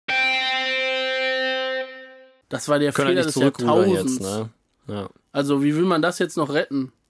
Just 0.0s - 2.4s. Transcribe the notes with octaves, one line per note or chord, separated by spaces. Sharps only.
C5 G5